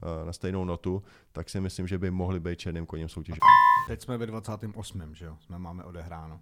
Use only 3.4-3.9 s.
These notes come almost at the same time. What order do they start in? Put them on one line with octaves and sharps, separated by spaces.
C6 B5 A6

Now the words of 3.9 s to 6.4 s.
A teď jsme ve 28. že jo? Jsme máme odehráno.